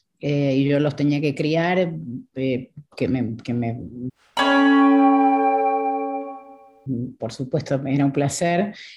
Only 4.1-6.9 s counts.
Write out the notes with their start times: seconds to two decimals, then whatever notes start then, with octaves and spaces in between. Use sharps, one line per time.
4.37 C#4 A4 G5 B5